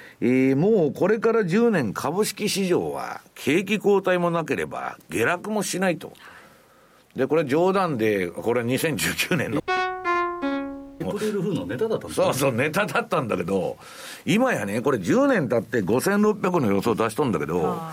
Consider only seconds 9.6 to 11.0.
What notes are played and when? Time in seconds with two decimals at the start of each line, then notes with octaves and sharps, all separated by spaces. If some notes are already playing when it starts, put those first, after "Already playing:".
9.68 F#4
10.05 F4
10.42 C#4